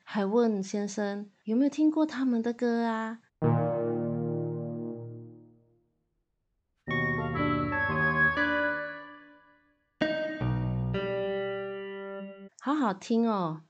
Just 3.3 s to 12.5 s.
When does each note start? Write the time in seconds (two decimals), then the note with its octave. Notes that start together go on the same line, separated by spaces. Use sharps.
3.42 A#2 D#3
6.87 D#2 B2 C#6 A#6
7.18 A4 F5
7.35 G2 G3 D4 E4 E6
7.72 C#5 A5 G#6
7.89 D#2 C6 D#6
8.37 D4 B4 D5
10.02 D#4
10.41 B1
10.94 G3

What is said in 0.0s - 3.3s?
还问先生有没有听过他们的歌啊？